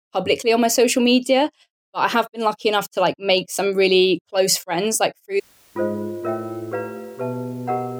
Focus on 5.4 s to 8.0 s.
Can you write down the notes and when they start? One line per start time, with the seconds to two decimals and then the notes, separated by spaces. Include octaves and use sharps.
5.76 G#2 F4 A4 C5 D#5
6.24 A2 F4 A#4 C#5 E5 G5
6.72 G4 B4 D5 F5 A#5
7.19 B2 G4 B4 E5 A5
7.67 G4 A#4 D#5 F#5 A#5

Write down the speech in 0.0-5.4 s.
publicly on my social media. But I have been lucky enough to like make some really close friends like through